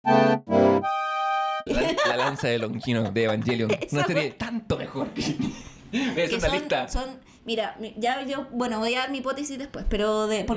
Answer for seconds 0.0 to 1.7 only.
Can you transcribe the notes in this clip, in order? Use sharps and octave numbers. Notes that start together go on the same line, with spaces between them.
C#3 A3 B3 G5 A5
G2 C3 G3 A#3 E4
D#5 G5